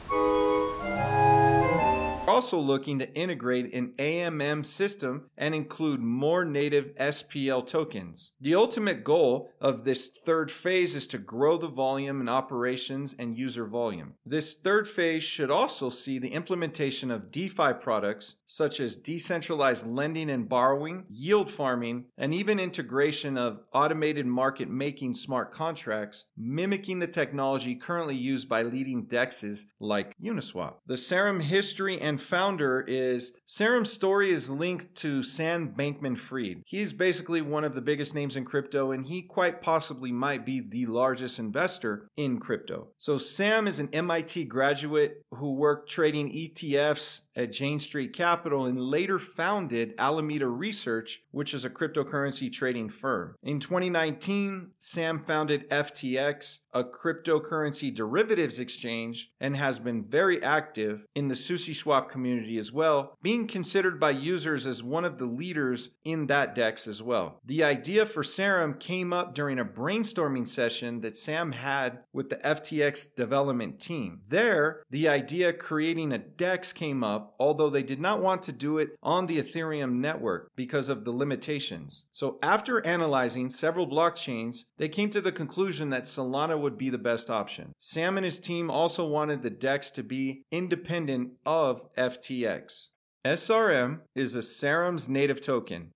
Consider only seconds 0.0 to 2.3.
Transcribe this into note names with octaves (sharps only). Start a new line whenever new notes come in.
D#4 G#4 B4 C#6
C2 F5
A2 C#3 G#5
G#2 E3 F3 B4 C5
D#2 C4 D4 D#5 A5